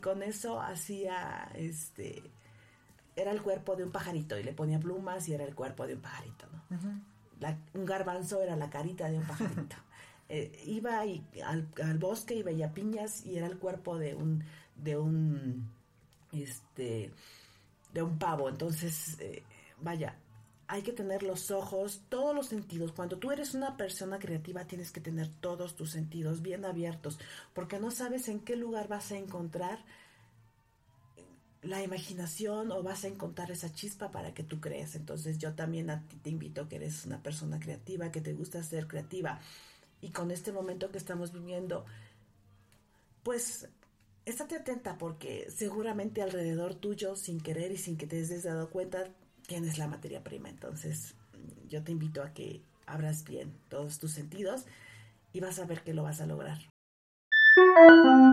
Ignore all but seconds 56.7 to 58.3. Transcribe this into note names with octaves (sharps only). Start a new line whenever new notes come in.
A6
F#4
E4 E5
F#6
C4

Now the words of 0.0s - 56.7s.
con eso hacía, este, era el cuerpo de un pajarito y le ponía plumas y era el cuerpo de un pajarito, ¿no? Ujú. La- un garbanzo era la carita de un pajarito. Eh, iba y, al, al bosque y veía piñas y era el cuerpo de un, de un, este, de un pavo. Entonces, eh, vaya, hay que tener los ojos, todos los sentidos. Cuando tú eres una persona creativa tienes que tener todos tus sentidos bien abiertos, porque no sabes en qué lugar vas a encontrar la imaginación o vas a encontrar esa chispa para que tú crees. Entonces yo también a ti te invito que eres una persona creativa, que te gusta ser creativa. Y con este momento que estamos viviendo, pues estate atenta porque seguramente alrededor tuyo, sin querer y sin que te hayas dado cuenta, tienes la materia prima. Entonces yo te invito a que abras bien todos tus sentidos y vas a ver que lo vas a lograr.